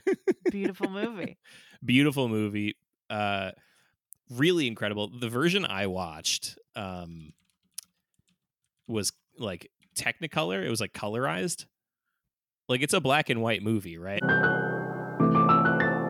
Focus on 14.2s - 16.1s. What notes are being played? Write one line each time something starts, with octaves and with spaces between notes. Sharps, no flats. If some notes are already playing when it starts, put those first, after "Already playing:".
Already playing: C3 E3 G3 F#6
G6
F#6
C3 E3 A3 D6
D6
E6
F#6
A6